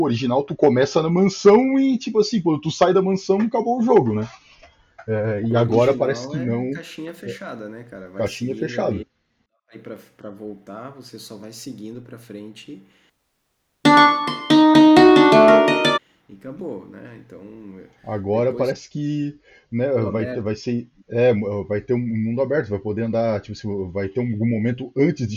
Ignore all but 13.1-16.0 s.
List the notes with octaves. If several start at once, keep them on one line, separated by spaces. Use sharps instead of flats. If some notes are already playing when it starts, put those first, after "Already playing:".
D4
C#6
C6
D#4
D#4
F#4
D4
A3
A#4
D#5
D5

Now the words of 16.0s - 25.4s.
e acabou, né? Então. Agora depois... parece que né, vai, vai ser. É, vai ter um mundo aberto, vai poder andar, tipo, vai ter algum momento antes de